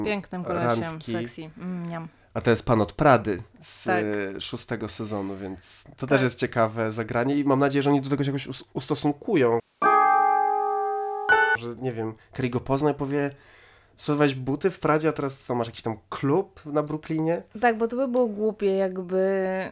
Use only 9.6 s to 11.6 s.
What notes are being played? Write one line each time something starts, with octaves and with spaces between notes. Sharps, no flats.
G#4 G5 D6
A4 F#6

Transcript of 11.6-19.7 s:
że nie wiem, Kerry go pozna i powie stosować buty w Pradzie, a teraz co, masz jakiś tam klub na Brooklynie? Tak, bo to by było głupie, jakby